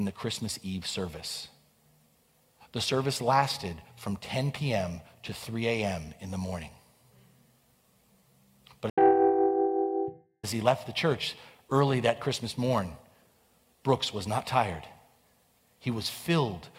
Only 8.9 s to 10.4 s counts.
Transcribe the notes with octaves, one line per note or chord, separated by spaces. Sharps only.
E4 G4 B4 F#5 G5